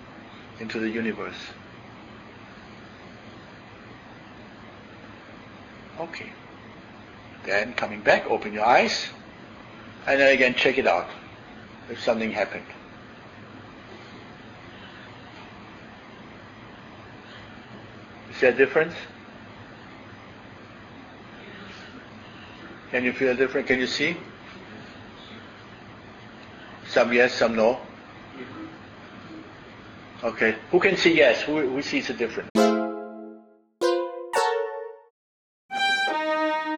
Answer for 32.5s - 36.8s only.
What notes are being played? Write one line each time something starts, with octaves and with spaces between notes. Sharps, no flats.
A3 E4 G#4 C5 E5 F5
F4 B4 C5
A4 A#4 C#5 F#5 A5 A#5
G5
D#4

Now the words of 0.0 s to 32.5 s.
into the universe. Okay. Then coming back, open your eyes, and then again check it out if something happened. Is there a difference? Can you feel a different? Can you see? Some yes, some no. Okay. Who can see yes? Who, who sees it different?